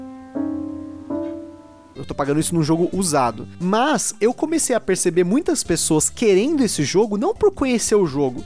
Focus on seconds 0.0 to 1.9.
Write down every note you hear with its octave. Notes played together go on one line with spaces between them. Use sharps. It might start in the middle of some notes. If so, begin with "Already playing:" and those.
Already playing: C4
C#4 D#4
D4 E4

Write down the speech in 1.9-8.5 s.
Eu tô pagando isso num jogo usado. Mas eu comecei a perceber muitas pessoas querendo esse jogo não por conhecer o jogo.